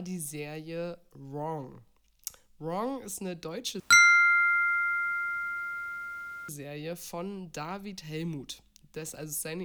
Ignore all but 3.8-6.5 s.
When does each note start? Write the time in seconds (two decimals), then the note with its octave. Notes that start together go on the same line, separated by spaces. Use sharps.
3.90 F6 C7